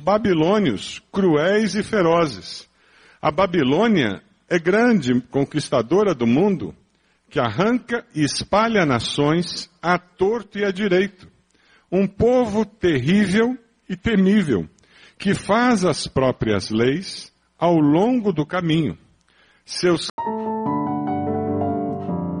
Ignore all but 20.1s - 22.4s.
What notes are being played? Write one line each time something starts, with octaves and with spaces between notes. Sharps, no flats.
A#5
A3 A5
A3 A5
D3 B5
D3 F#5
G2 F#5
A3
F#5
G2
F5
G2
D3
F2